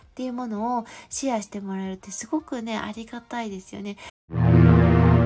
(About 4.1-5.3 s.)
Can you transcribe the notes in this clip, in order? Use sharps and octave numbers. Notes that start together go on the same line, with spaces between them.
E2 A#2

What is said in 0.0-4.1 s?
っていうものをシェアしてもらえるってすごくね、ありがたいですよね。